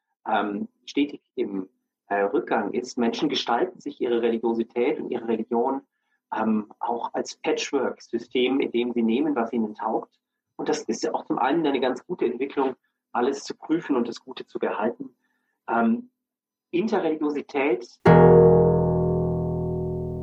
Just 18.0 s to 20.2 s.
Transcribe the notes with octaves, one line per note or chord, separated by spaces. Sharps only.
E1 F#4 G#4 A#4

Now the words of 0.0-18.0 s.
ähm, stetig im äh, Rückgang ist. Menschen gestalten sich ihre Religiosität und ihre Religion ähm, auch als Patchwork-System, in dem sie nehmen, was ihnen taugt. Und das ist ja auch zum einen eine ganz gute Entwicklung, alles zu prüfen und das Gute zu behalten. Ähm, Interreligiosität